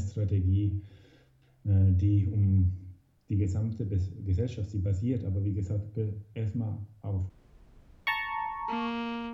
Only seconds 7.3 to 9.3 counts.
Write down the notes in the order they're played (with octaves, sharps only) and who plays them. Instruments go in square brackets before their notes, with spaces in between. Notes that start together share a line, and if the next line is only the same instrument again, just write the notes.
[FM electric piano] A5 A#5 C#6
[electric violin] A#3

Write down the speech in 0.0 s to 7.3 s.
Strategie, äh, die um die gesamte Gesellschaft, sie basiert aber wie gesagt erstmal auf